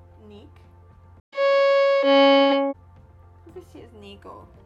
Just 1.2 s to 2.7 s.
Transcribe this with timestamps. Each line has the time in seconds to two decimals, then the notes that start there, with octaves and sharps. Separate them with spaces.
1.36 C#5
2.05 C#4